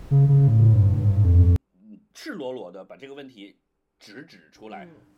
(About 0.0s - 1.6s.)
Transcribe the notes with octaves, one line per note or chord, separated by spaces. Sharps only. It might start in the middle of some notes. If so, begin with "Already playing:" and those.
C#3
C#3
A2
G2
A2
G2
F2